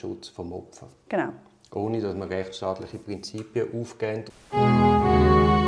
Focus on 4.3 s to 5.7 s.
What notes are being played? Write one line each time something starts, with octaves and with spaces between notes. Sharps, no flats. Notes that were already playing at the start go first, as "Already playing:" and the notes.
E2 B2 G#3 G#4
D#2 C#3 G#3 F#4